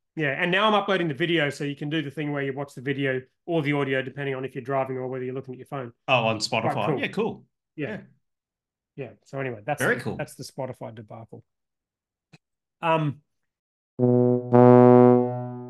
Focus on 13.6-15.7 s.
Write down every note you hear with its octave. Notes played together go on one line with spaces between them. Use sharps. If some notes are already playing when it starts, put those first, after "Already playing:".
B2
B2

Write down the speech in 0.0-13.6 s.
yeah, and now I'm uploading the video, so you can do the thing where you watch the video or the audio, depending on if you're driving or whether you're looking at your phone. oh, on Spotify. cool. Yeah, cool. Yeah. Yeah. Yeah. So anyway, that's Very the, cool. That's the Spotify debacle. Um,